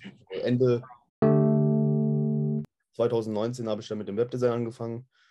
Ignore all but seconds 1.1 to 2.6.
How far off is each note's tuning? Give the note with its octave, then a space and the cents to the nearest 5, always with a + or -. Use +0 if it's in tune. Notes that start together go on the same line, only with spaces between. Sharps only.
D3 +0 A3 +0 G4 -10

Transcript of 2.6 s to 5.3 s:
2019 habe ich dann mit dem Webdesign angefangen.